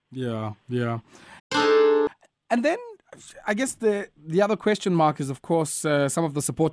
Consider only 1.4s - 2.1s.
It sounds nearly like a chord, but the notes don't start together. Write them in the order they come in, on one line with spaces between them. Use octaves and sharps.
C5 D4 A4 D#4 G#4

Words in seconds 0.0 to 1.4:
Yeah, yeah,